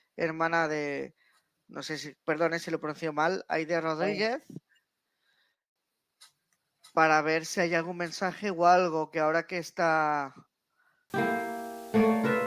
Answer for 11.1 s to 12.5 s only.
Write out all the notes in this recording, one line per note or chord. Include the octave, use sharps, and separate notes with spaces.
A#3 E4 G4
A3 A#3 C#5 D5
F4 A#4 B4 E5